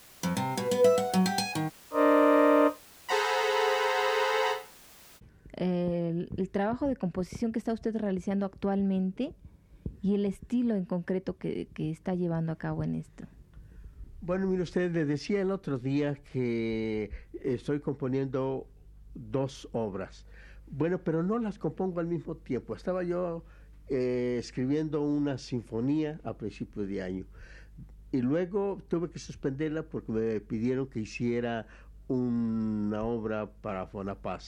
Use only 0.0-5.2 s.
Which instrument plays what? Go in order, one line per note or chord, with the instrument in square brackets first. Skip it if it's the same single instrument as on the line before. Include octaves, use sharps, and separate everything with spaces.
[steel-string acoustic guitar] F2
C3
B2
B3
E5
F#5
F#3
G4
G#5
D#3
[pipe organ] D4 A#4 C5 D5 D#5
[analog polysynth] G#4 A4 C5 F#5 A#5 B5